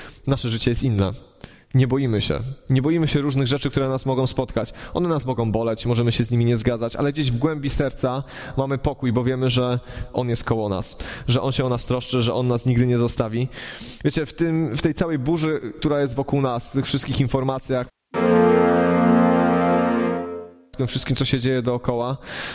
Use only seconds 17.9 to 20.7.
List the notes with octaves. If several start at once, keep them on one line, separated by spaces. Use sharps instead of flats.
F2 F3 A#3 C4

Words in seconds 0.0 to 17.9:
nasze życie jest inne. Nie boimy się. Nie boimy się różnych rzeczy, które nas mogą spotkać. One nas mogą boleć, możemy się z nimi nie zgadzać, ale gdzieś w głębi serca mamy pokój, bo wiemy, że On jest koło nas, że On się o nas troszczy, że On nas nigdy nie zostawi. Wiecie, w, tym, w tej całej burzy, która jest wokół nas, w tych wszystkich informacjach,